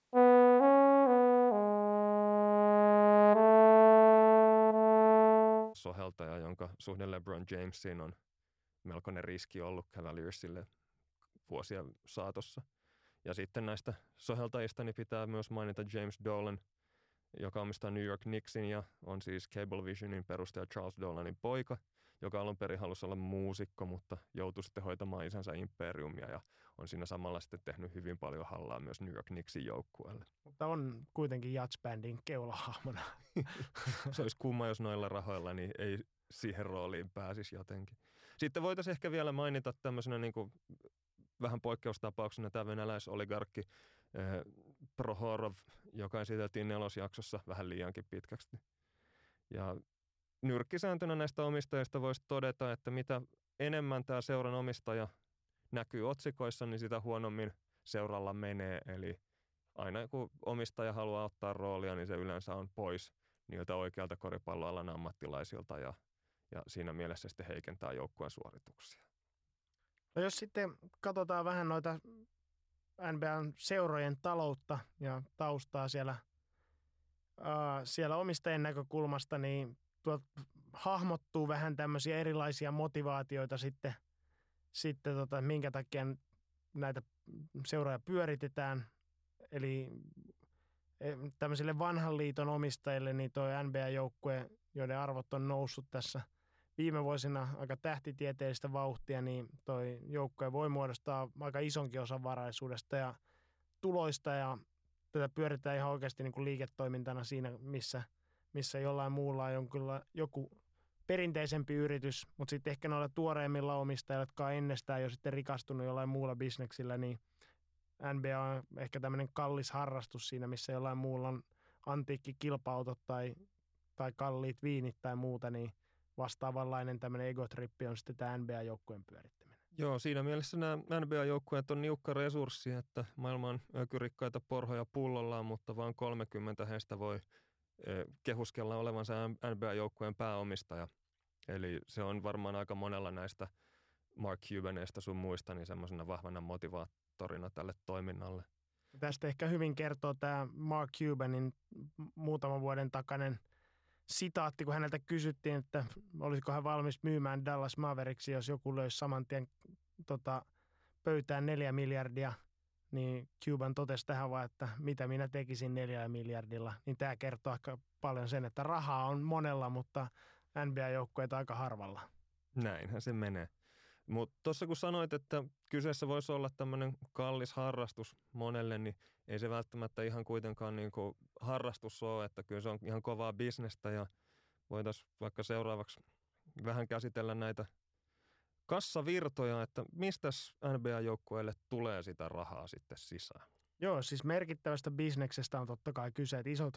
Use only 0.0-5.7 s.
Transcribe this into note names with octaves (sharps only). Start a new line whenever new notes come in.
B3
C#4
B3
G#3
A3
A3